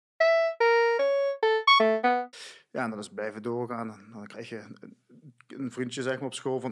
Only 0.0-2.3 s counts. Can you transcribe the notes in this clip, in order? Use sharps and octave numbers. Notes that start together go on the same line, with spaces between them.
E5
A#4
C#5
A4
C#6
A3
B3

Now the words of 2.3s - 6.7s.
Ja, en dan is het blijven doorgaan. En dan krijg je een, vriendje zeg maar, op school van...